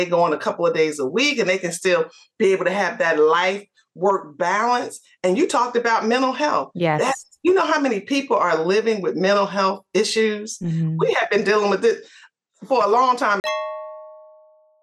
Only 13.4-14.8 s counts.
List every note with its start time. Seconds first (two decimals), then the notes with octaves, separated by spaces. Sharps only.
13.44 D#5 A5 C#6 C7